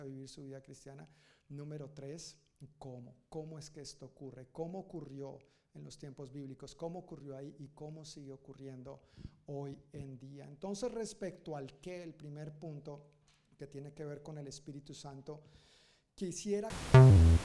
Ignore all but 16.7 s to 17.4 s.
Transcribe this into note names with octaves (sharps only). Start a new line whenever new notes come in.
C3
G2
E2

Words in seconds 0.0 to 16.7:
vivir su vida cristiana. Número tres, ¿cómo? ¿Cómo es que esto ocurre? ¿Cómo ocurrió en los tiempos bíblicos? ¿Cómo ocurrió ahí y cómo sigue ocurriendo hoy en día? Entonces, respecto al qué, el primer punto que tiene que ver con el Espíritu Santo, quisiera